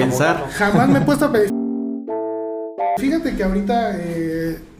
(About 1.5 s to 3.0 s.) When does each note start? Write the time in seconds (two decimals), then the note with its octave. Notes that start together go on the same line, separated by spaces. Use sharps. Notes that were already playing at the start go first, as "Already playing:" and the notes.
Already playing: A#3 C#4 G4
2.07 E4 A4 E5 A5
2.78 G4 D5 F5 A5